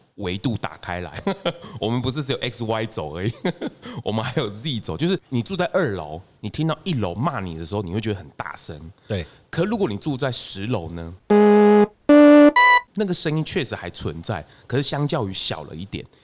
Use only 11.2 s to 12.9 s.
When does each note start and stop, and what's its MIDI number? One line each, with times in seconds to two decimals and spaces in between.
11.30 11.84 56
12.09 12.49 62
12.56 12.77 83